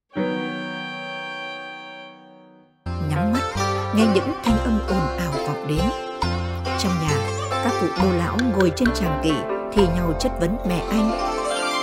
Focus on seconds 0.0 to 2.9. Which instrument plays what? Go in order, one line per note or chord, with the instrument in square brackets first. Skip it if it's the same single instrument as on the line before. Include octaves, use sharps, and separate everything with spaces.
[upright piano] D#3 F#3 B3 [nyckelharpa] C#5 G5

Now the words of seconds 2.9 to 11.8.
nhắm mắt, nghe những thanh âm ồn ào vọng đến. Trong nhà, các cụ bô lão ngồi trên tràng kỷ thì nhau chất vấn mẹ anh.